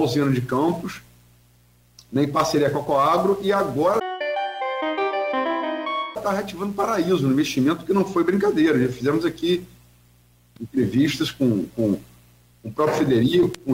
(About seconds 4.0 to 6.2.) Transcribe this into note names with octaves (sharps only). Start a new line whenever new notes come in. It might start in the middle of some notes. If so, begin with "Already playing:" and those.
F#4
D5
G5
C5
D#4
G4
D5
C4
E4
D#4
C#6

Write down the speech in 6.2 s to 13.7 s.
está reativando Paraíso, um investimento que não foi brincadeira. Já fizemos aqui entrevistas com, com, com o próprio Federico, com